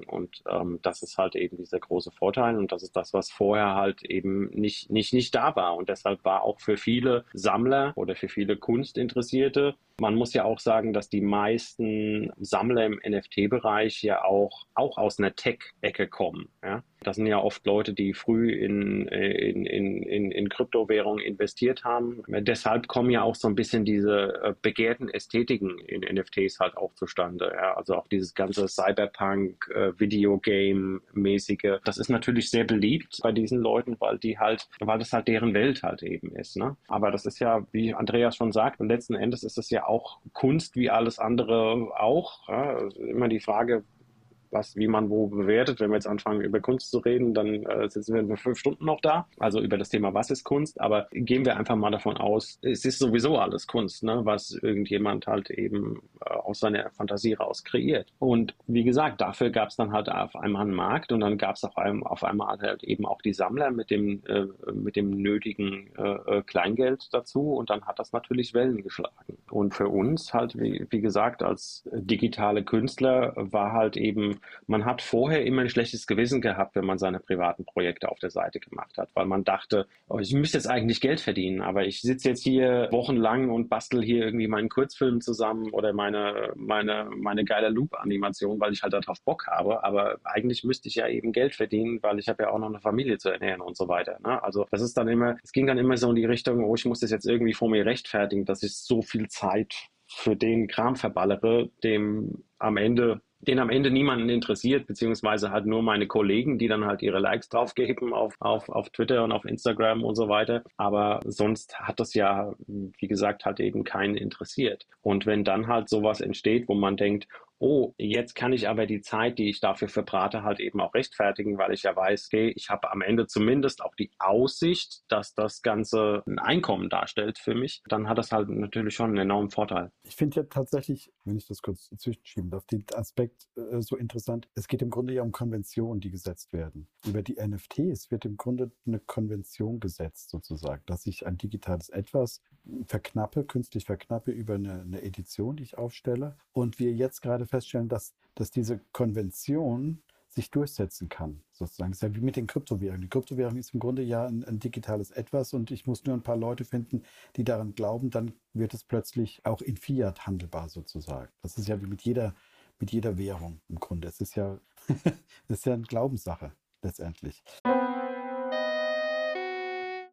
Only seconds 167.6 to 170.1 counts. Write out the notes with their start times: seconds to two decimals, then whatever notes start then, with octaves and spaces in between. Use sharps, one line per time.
167.65 B3 C4
168.52 D#5
169.35 F#4